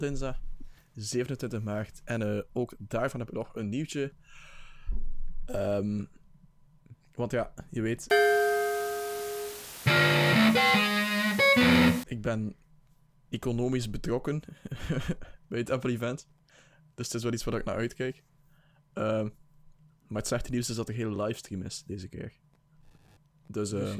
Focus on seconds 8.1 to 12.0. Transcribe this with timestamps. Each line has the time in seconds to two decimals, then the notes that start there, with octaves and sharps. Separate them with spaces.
8.11 G#4 F5 G6
9.87 D3 F4
10.33 D#3 A3
10.55 B4 G5
10.74 G#3
11.40 C#5
11.57 F2 B3